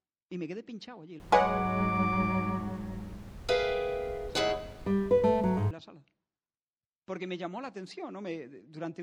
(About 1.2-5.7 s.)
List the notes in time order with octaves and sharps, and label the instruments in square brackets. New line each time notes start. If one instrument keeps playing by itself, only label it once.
[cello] G#2 F#3 [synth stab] G#3 C#5 F#5 [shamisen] B4 G#5 [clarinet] D6
[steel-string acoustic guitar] G#4 A#4 B4 E5 F5 G5
A2 D#3 E4 G#4 C#5 F#5
[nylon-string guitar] G3
B4
A3
F#3
G#2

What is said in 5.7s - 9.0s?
la sala. Porque me llamó la atención, ¿no? Me, durante